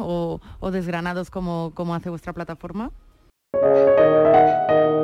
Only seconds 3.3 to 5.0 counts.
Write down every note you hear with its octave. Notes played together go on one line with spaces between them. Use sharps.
C#5
C#3 D#5
C#5
D#3 D#5
E5
F#5
D#3 D#5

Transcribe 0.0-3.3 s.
o, o desgranados como, como hace vuestra plataforma?